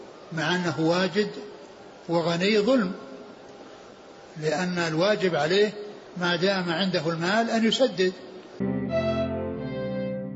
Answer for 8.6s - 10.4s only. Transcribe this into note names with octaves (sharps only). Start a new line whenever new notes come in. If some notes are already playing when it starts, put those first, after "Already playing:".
Already playing: E2 C3 G3
F2 C3 F3 A3 E5
D2 C3 G3 C5